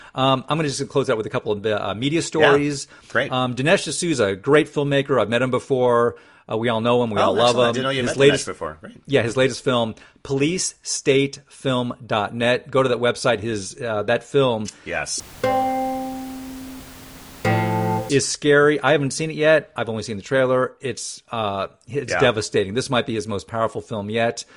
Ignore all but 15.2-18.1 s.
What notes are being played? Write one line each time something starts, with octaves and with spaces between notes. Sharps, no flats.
C4
A2 F3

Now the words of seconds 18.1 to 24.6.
is scary. I haven't seen it yet. I've only seen the trailer. It's uh, it's Yeah. devastating. This might be his most powerful film yet.